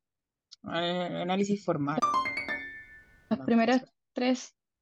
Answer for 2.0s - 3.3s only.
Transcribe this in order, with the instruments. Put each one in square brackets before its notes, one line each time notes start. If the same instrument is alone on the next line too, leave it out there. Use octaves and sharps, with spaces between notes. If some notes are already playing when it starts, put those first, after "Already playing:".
[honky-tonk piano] D6
C6
C7
C#7
A6